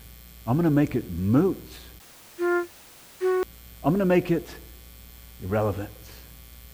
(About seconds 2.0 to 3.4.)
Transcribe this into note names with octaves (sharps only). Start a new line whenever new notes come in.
F4
F#4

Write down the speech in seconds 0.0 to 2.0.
I'm going to make it moot.